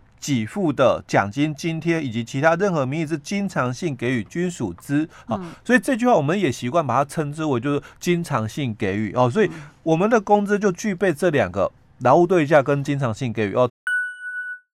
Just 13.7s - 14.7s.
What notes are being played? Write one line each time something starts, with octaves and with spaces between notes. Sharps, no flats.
F#6